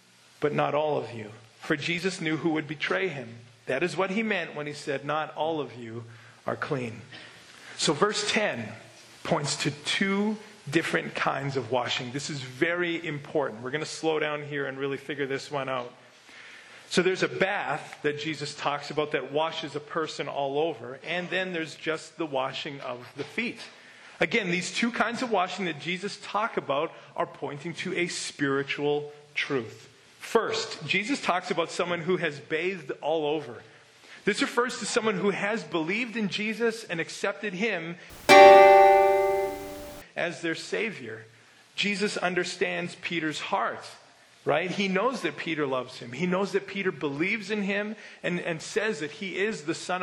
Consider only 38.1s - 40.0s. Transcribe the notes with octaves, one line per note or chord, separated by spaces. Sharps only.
D4 F#4 G4 G5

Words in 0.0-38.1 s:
but not all of you. For Jesus knew who would betray him. That is what he meant when he said, Not all of you are clean. So, verse 10 points to two different kinds of washing. This is very important. We're going to slow down here and really figure this one out. So there's a bath that Jesus talks about that washes a person all over, and then there's just the washing of the feet. Again, these two kinds of washing that Jesus talk about are pointing to a spiritual truth. First, Jesus talks about someone who has bathed all over. This refers to someone who has believed in Jesus and accepted him